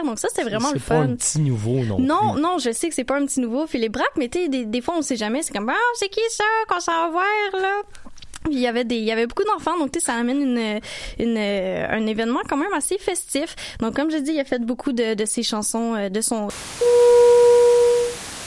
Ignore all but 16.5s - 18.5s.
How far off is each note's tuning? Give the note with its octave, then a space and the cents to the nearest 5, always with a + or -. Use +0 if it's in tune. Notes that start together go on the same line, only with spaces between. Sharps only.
B4 -45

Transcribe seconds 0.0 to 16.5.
Donc ça c'est vraiment le C'est pas fun. un petit nouveau non Non, plus. non, je sais que c'est pas un petit nouveau Philippe Braque, mais tu sais, des, des fois, on sait jamais. C'est comme, ah, c'est qui ça qu'on s'en va voir, là? Il y avait des, il y avait beaucoup d'enfants, donc tu sais, ça amène une, euh, un événement quand même assez festif. Donc comme j'ai dit, il a fait beaucoup de, de ses chansons, euh, de son,